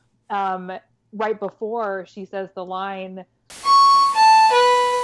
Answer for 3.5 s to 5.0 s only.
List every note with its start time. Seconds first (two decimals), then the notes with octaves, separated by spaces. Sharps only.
3.64 C#6
4.14 A5
4.52 B4